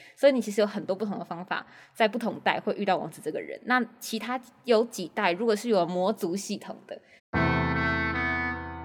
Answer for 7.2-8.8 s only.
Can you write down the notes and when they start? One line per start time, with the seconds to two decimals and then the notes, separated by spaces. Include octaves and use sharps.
7.34 E2 C3 E3 A3
7.75 A3
8.14 B3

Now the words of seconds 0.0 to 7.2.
所以你其实有很多不同的方法，在不同代会遇到王子这个人。那其他有几代如果是有魔族系统的，